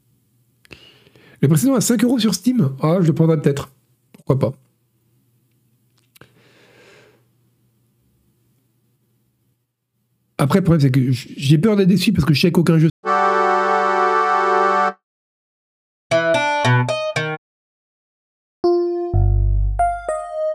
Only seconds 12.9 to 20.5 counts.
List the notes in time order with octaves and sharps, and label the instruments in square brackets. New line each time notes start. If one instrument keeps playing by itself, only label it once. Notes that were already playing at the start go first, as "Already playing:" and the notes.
[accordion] G3 F#4 G4 A4
[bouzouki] E3
D4
B2
D#5
D#3
[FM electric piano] F4
G1
F5
D#5